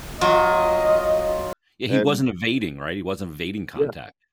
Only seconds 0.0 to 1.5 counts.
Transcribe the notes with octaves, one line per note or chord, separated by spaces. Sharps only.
F#3 F4 D#5